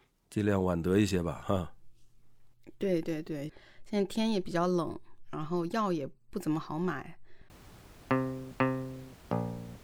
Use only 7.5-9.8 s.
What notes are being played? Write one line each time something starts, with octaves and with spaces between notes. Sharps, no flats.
C3
C3
A#1